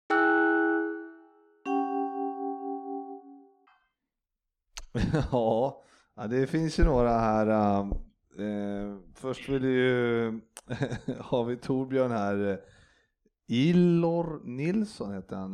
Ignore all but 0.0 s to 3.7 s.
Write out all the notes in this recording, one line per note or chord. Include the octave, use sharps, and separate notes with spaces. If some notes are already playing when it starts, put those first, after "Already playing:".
E4 G#4 G5 E6 F#6
C#4 G4 F#5 G5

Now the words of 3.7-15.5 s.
Ja, ja, det finns ju några här. eh, först vill ju, har vi Torbjörn här. Ilor Illor Nilsson heter han.